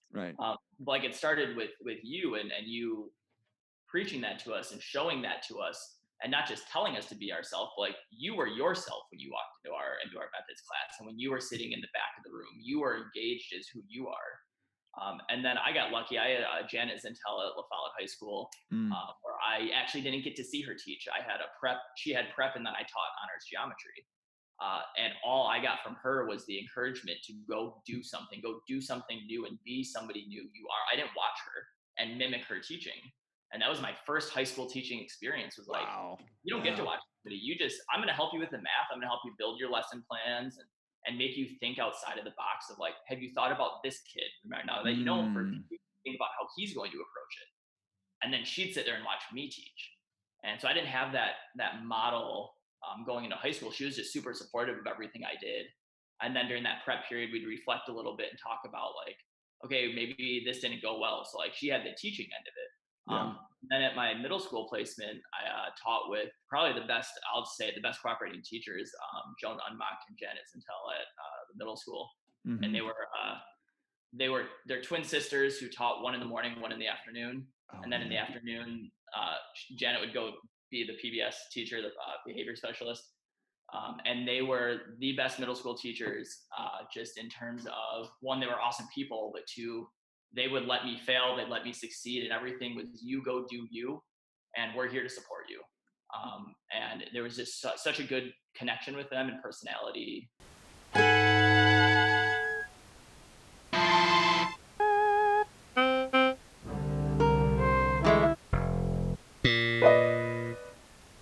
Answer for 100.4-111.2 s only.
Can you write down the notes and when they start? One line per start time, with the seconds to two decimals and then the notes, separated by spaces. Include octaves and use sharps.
100.95 G#2 A4 F#5 G#5 A5 B5 G#6
103.73 F3 E4 A5 C6
104.80 G#4 G#5
105.77 C4
106.14 C4
106.64 C2 D3 G3
107.20 A#4
107.59 C5
108.04 E3 G#3 A3 E4
108.52 F1
109.44 A#2
109.82 B4 D5 D#5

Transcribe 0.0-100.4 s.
Right. Um, like it started with with you and and you preaching that to us and showing that to us and not just telling us to be ourselves, but like you were yourself when you walked into our into our methods class, and when you were sitting in the back of the room, you were engaged as who you are. Um, and then I got lucky. I had uh, Janet Zintel at La Follette High School, mm. uh, where I actually didn't get to see her teach. I had a prep. She had prep, and then I taught honors geometry. Uh, and all I got from her was the encouragement to go do something, go do something new, and be somebody new you are. I didn't watch her and mimic her teaching and that was my first high school teaching experience was like wow. you don't get to watch somebody you just i'm going to help you with the math i'm going to help you build your lesson plans and and make you think outside of the box of like have you thought about this kid right now that you know him for mm. think about how he's going to approach it. And then she'd sit there and watch me teach. And so i didn't have that that model um, going into high school. She was just super supportive of everything i did. And then during that prep period we'd reflect a little bit and talk about like okay maybe this didn't go well. So like she had the teaching end of it. Um, then at my middle school placement, I uh, taught with probably the best, I'll say the best cooperating teachers, um, Joan Unmock and Janet Zintel at uh, the middle school. Mm-hmm. And they were, uh, they were, they're twin sisters who taught one in the morning, one in the afternoon. Oh, and then in the afternoon, uh, Janet would go be the PBS teacher, the uh, behavior specialist. Um, and they were the best middle school teachers, uh, just in terms of one, they were awesome people, but two, they would let me fail, they'd let me succeed, and everything was you go do you, and we're here to support you. Um, and there was just su- such a good connection with them and personality.